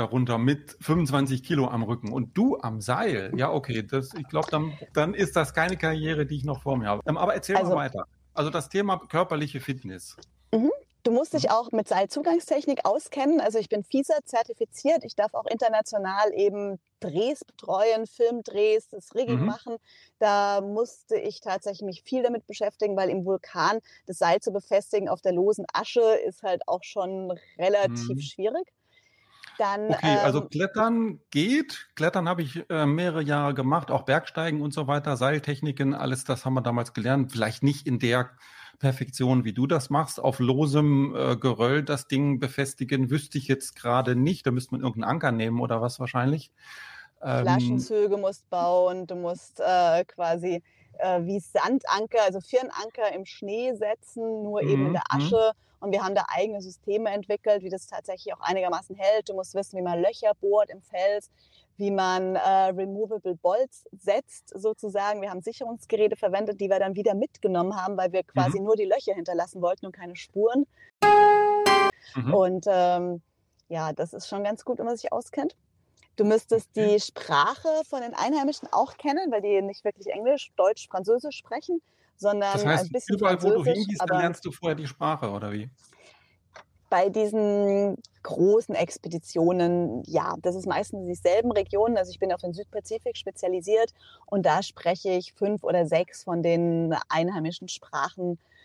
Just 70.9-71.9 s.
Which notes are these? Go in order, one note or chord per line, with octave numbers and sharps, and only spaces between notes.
G#4
G4 C6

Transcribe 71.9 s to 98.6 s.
Mhm. Und ähm, ja, das ist schon ganz gut, wenn man sich auskennt. Du müsstest die Sprache von den Einheimischen auch kennen, weil die nicht wirklich Englisch, Deutsch, Französisch sprechen, sondern das heißt, ein bisschen überall, wo du hingehst, dann lernst du vorher die Sprache, oder wie? Bei diesen großen Expeditionen, ja, das ist meistens dieselben Regionen. Also ich bin auf den Südpazifik spezialisiert und da spreche ich fünf oder sechs von den einheimischen Sprachen